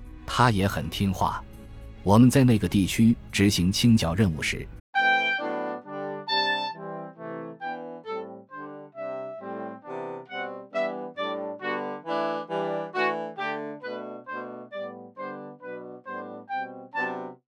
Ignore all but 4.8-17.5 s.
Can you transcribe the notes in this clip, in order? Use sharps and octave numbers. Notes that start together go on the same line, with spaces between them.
E3 A3 C4 G5
A2 F#3 B3 D4
D3 G3 D4
C3 G3 D4 A5
E3 G3 C4
C3 E3 A3
E3 B3 D4 G5
A2 G3 C4 A4
D3 G3 D4 C5
C3 G3 D4 E5
A2 G3 C4
C3 E3 B3 D4
B2 G3 C4 F#5
E3 G3 B3 D4 E5
A2 G3 D4 D5
D3 G3 B3 D4 F#4
E3 A3 D4 E4
E3 G3 D4
E3 A3 D4 F#4
D3 A3 D4 G4
B2 A3 D4 B4
B2 A3 D4 C5
A2 G3 B3 D5
D3 G3 B3 D4 C5
B2 F#3 B3 D4 B4
A2 G3 B3 D4 C5
B2 G3 C4 G5
C3 F#3 B3 D4 A5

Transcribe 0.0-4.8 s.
她也很听话。我们在那个地区执行清剿任务时。